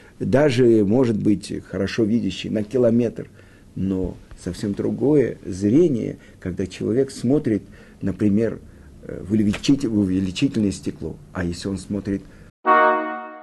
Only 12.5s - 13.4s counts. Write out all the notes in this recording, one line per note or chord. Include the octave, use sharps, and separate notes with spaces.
A#3 D#4 F#4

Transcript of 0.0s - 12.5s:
даже, может быть, хорошо видящий на километр, но совсем другое зрение, когда человек смотрит, например, э, в увеличительное стекло, а если он смотрит